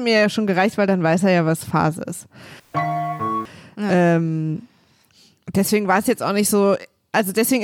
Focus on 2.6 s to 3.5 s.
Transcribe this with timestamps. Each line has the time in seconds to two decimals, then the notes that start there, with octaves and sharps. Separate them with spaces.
2.74 D#3 F5 C#6 B6
3.19 A2 C#6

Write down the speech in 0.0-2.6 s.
mir ja schon gereicht, weil dann weiß er ja, was Phase ist.